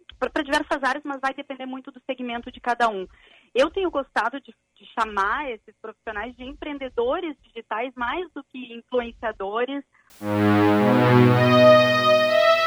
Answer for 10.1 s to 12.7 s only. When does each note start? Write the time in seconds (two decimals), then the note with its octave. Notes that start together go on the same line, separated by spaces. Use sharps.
10.20 G#2
10.78 B2
11.29 D#5
12.26 E5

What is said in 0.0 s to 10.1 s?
para diversas áreas, mas vai depender muito do segmento de cada um. Eu tenho gostado de, de chamar esses profissionais de empreendedores digitais mais do que influenciadores,